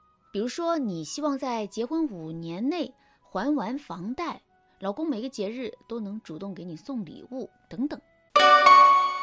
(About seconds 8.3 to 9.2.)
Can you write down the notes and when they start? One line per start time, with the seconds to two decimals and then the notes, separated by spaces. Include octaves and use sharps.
8.36 F#4 D5
8.66 C#6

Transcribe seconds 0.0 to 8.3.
比如说，你希望在结婚五年内还完房贷，老公每个节日都能主动给你送礼物等等。